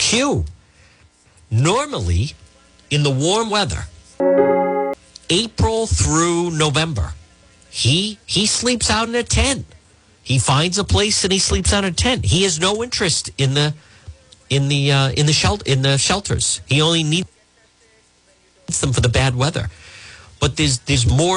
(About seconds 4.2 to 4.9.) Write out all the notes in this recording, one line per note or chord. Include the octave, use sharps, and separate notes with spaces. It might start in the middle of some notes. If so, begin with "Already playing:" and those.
Already playing: F#3 C#4
G#4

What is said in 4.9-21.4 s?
April through November, he he sleeps out in a tent. He finds a place and he sleeps out a tent. He has no interest in the in the uh, in the shelter in the shelters. He only needs them for the bad weather. But there's there's more